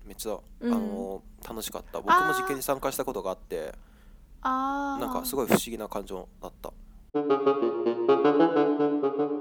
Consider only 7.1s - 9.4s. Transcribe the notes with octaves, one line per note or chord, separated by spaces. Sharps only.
D3
C#3
C#3
A#2
A#2
C#3
D3
E3
D3
D3
C#3
D3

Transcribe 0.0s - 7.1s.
めっちゃ、あの楽しかった僕も実験に参加したことがあってあなんかすごい不思議な感情だった